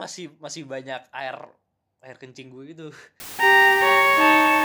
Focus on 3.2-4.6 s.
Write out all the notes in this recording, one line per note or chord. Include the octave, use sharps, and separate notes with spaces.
G4 A#5
C#5
D#4 A5